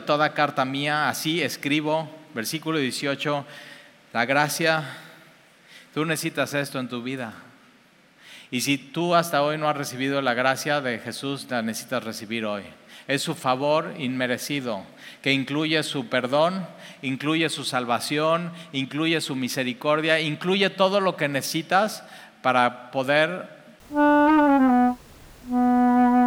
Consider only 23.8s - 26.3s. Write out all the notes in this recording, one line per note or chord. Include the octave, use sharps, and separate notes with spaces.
D4
D#4
D4
C#4
C4
B3
B3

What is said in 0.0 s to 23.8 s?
toda carta mía, así escribo, versículo 18, la gracia, tú necesitas esto en tu vida. Y si tú hasta hoy no has recibido la gracia de Jesús, la necesitas recibir hoy. Es su favor inmerecido, que incluye su perdón, incluye su salvación, incluye su misericordia, incluye todo lo que necesitas para poder